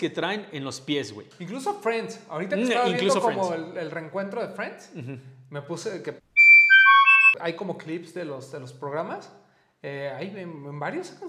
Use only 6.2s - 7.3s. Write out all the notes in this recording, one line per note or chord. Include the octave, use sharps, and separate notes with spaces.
D7
G6
C#6
E7
E7